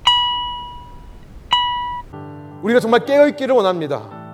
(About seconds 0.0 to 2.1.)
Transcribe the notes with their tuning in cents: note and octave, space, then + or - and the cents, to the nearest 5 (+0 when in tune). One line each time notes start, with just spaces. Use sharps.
B5 -25
B5 -20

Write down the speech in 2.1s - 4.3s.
우리가 정말 깨어 있기를 원합니다.